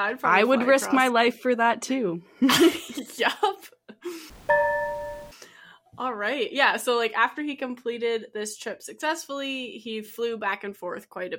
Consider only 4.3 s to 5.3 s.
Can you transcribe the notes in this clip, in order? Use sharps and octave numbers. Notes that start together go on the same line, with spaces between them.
D5 A#5 A6